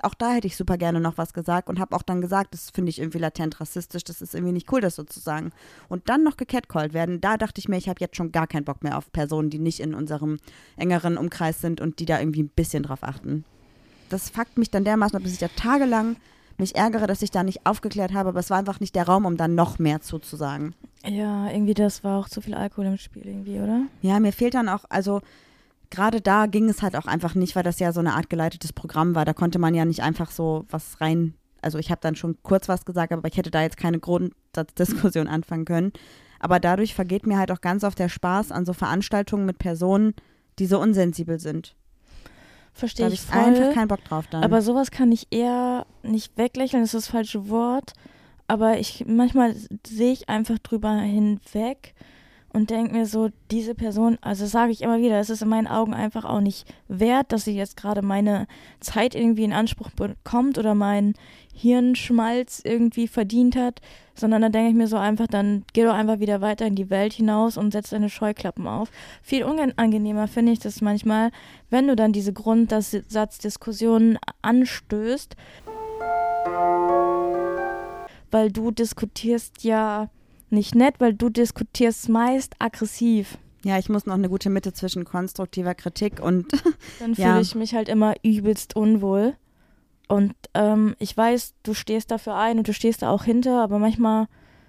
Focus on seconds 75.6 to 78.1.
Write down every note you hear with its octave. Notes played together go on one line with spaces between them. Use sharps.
A4
F5
F3
C#5
G4
G5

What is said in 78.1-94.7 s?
weil du diskutierst ja nicht nett, weil du diskutierst meist aggressiv. Ja, ich muss noch eine gute Mitte zwischen konstruktiver Kritik und. Dann fühle ja. ich mich halt immer übelst unwohl. Und ähm, ich weiß, du stehst dafür ein und du stehst da auch hinter, aber manchmal